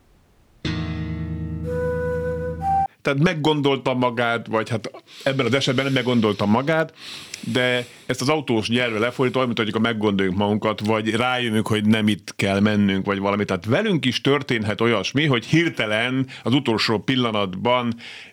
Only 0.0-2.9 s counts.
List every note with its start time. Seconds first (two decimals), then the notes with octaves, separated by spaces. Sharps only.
0.65 E2 A2 D#3
1.65 B4
2.62 G5